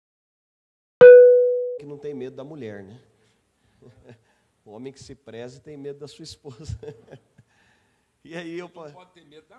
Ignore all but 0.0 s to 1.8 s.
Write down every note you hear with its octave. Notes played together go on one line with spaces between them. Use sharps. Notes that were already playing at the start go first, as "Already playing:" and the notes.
B4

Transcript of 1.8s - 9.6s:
que não tem medo da mulher, né? O homem que se preze tem medo da sua esposa. E aí eu não pode ter medo da